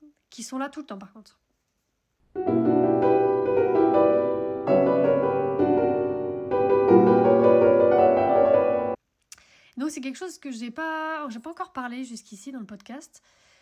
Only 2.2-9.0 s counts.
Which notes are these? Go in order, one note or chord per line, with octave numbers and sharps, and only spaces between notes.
F#4
B2 A#3 E4
D4 F#4
E4 G4
G4 B4
B4
F#4 A#4
E4 G4
B4 D5
C#3 F#3 B3 C#5 E5
B4 D5
A#4 C#5
G4 B4
D4 F#4
F#4 A#4
G4 B4
G4 B4
A#2 G3 B3 F#4 A#4
G4 B4
A#4 C#5
C#5
B4 D5
A#4 C#5
B4 D5
F#5
C#5 E5
E5 G5
D5
A#4 C#5
C#5
B4 D5